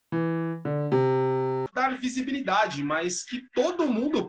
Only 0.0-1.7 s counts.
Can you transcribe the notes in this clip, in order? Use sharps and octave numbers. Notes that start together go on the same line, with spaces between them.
E3
D3
C3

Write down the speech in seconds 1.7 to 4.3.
dar visibilidade, mas que todo mundo